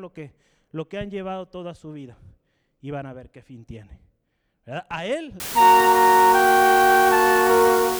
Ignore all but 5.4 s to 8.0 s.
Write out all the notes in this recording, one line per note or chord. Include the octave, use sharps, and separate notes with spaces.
A#3 A#5
F#4
A#5
G5
A5
A#4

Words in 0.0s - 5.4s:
lo que, lo que han llevado toda su vida y van a ver qué fin tiene. A él